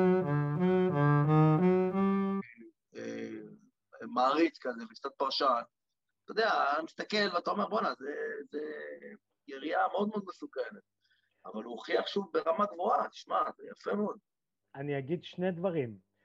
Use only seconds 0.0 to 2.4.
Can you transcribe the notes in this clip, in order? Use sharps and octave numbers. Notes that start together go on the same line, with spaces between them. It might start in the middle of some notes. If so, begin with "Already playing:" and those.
Already playing: F#3
D3
F#3
D3
D#3
F#3
G3